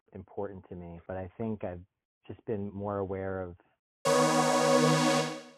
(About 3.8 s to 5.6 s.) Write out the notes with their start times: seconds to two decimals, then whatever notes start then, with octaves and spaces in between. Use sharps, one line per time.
4.05 D#3 B3 C#5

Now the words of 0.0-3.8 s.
important to me, but I think I've just been more aware of